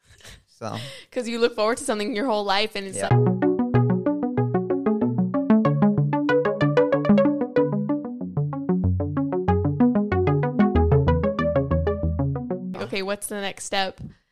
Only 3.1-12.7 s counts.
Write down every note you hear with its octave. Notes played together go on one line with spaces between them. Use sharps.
B2 G#4
F#3
D4 F#4
B3
B2 G#4
F#3
D4
B3
B2 G#4
F#3 F#4
C#4 F#4
A3 G#4
B2 A4
F#3
C#4 D5
A3
D3 C#5
G#3
D3
D4
D3 B4
G#3 C#5
D3 D5
D4 B4
D3 C#5
G#3 D5
C#5
D4
B3
D3 B4
G#3
D4
B3
F#2
D3
C#4
F#3
F#2
D3
C#4
F#3
F#2 G#4
D3
B3
G#3
F#2 F#4
D3 G#4
B3
G#3 F#4
E2 G#4
C#3 A4
E2 B4
G#3 C#5
E2 D5
C#3 C#5
E2 C#5
G#3 D5
E2
C#3
B3
F#3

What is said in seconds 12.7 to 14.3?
like okay what's the next step